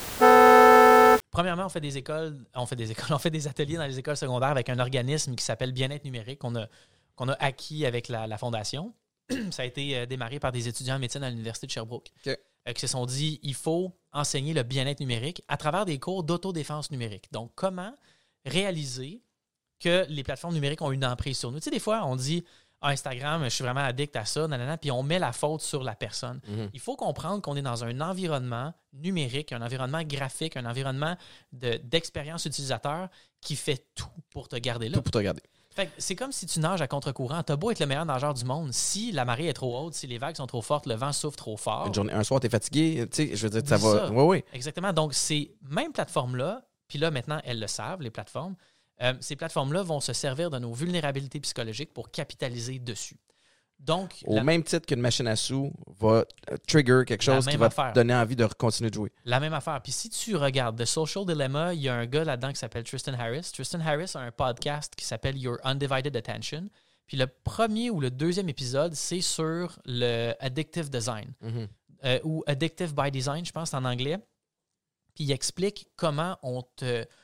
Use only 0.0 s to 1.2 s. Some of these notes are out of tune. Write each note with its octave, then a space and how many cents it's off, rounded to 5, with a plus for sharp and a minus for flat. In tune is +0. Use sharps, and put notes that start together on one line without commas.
B3 +20 A4 +0 C5 +35